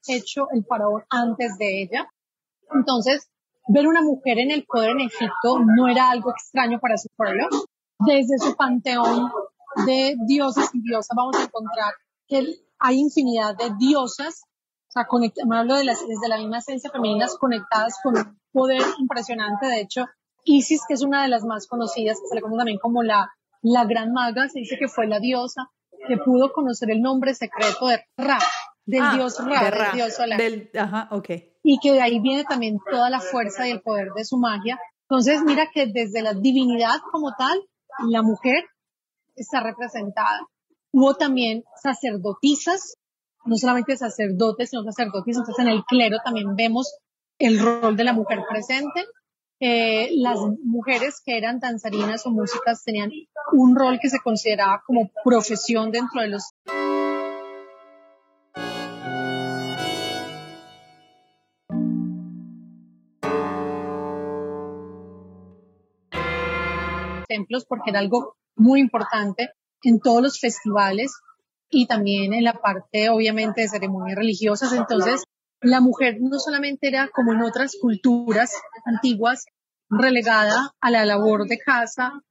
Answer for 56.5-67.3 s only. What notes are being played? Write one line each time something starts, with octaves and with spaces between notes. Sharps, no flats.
D4 G4 C#5 E5 B5 C6
A#1 A#2 D4 G#4 C#5 F#5
C3 F3 G#3 F#5
G#1 E4 F#5
F3 A#3 D4
F#2 D3 G#3 A4
D#2 D#3 E3 F#3 F4 B4 C5